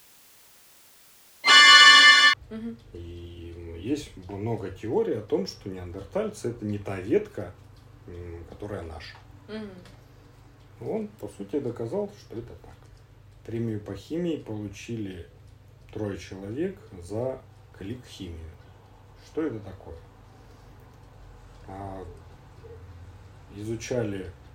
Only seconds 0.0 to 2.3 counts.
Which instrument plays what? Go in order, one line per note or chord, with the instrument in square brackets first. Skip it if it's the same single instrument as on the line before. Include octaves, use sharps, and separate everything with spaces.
[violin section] C#6 D6 F#6 G#6 A6 C7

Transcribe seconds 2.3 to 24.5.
Угу. И есть много теорий о том, что неандертальцы это не та ветка, которая наша. Угу. Он, по сути, доказал, что это так. Премию по химии получили трое человек за клик-химию. Что это такое? А, изучали